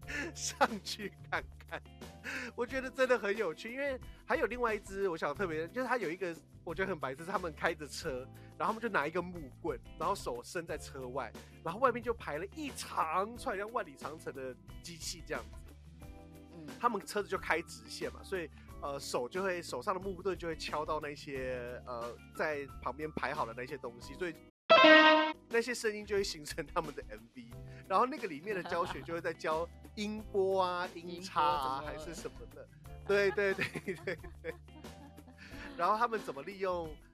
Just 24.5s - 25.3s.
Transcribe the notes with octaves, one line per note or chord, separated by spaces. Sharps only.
E5
C5
D#4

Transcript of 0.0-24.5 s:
上去看看。我觉得真的很有趣，因为还有另外一支，我想特别就是他有一个我觉得很白痴，是他们开着车，然后他们就拿一个木棍，然后手伸在车外，然后外面就排了一长串像万里长城的机器这样子。嗯，他们车子就开直线嘛，所以。呃，手就会手上的木棍就会敲到那些呃在旁边排好的那些东西，所以